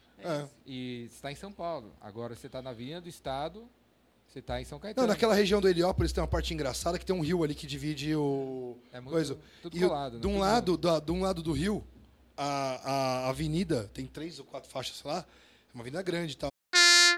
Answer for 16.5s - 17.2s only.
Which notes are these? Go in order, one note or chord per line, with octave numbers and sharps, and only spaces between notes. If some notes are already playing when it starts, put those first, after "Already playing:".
F4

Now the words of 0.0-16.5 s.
É. E você tá em São Paulo. Agora você tá na avenida do estado, você tá em São Não, Caetano. naquela região do Heliópolis tem uma parte engraçada que tem um rio ali que divide o. É muito- coisa. tudo E colado, né? de, um lado, da, de um lado do rio, a, a avenida tem três ou quatro faixas, sei lá. É uma avenida grande e tal.